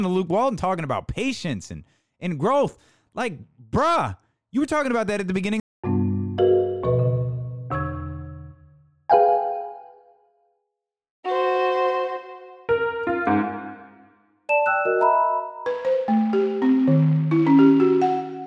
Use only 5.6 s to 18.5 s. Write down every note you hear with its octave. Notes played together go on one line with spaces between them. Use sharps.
G2 C3 G3 B3 D4
F#4 G#4 A#4 B4 D#5 F5
D2 B2 F3 B4 D#5
C#3
E2 D3 C#6 E6 G#6
G#4 B4 F5 G5 G#5
F#4 C5
A#4
F4
G#2
D5 A5 E7
G5 E6 F#6
F#4 A#4 D#5
D#5 E5 A#5 B5
B4
C5
A3
G4
C4
D#3
E4
C#4
G4
F#4
F#5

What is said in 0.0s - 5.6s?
to Luke Walton talking about patience and, and growth. Like, bruh, you were talking about that at the beginning